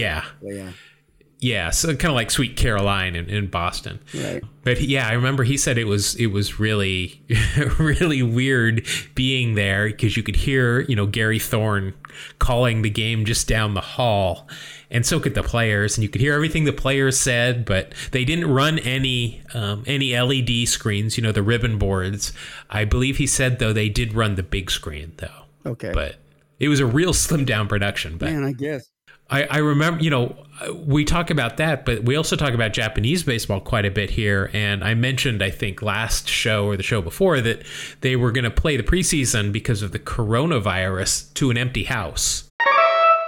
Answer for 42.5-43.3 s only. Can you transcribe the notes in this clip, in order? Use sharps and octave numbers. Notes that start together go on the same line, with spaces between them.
A#5
C#5
D6
E5